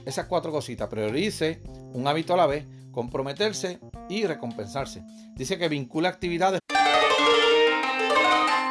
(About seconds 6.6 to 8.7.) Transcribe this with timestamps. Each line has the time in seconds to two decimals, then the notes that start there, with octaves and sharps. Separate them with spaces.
6.70 D4
6.75 G5
6.85 A4 F#5
6.94 D#5
7.01 A4 D5
7.10 C5
7.18 D4
7.26 A#4
7.34 D4 A4
7.42 A#4
7.51 D#4
7.67 C4
7.83 C4
7.99 A4
8.10 D5
8.15 D#4 C5
8.24 F#5
8.31 C4 D#5
8.47 C4 A5